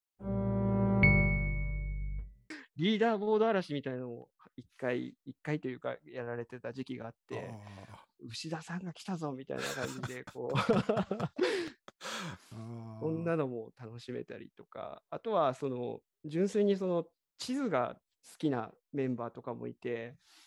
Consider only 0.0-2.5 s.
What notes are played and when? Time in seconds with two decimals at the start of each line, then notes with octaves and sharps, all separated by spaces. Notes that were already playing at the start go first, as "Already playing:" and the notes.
0.21 B1 A#2 G3
1.03 G1 C#7